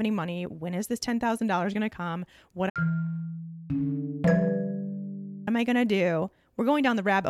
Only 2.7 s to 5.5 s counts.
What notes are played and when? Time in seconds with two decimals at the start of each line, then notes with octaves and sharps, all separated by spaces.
2.76 E3 F6
3.70 D3 C#4
4.24 F3 G3 B4 D5 E5 G#6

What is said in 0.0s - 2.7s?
any money. When is this ten thousand dollars going to come? What